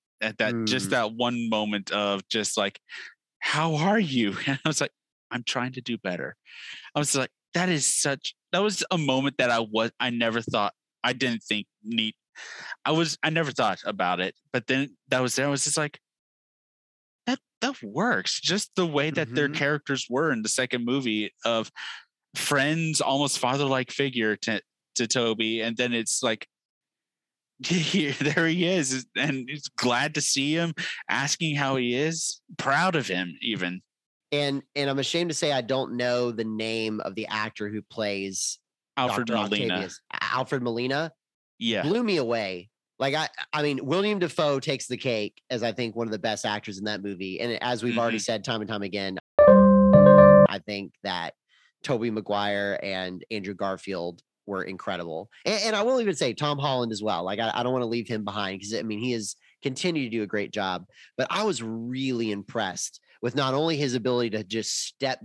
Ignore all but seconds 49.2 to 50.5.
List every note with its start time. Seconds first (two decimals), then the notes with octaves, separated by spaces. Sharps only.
49.39 D5
49.48 G3 C5
49.93 D3 D5
50.06 C5
50.18 D5